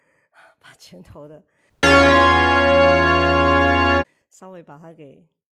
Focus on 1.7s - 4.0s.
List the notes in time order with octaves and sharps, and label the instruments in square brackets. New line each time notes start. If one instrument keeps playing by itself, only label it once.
[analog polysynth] E2 C#4 F4 C#5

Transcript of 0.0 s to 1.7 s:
把前头的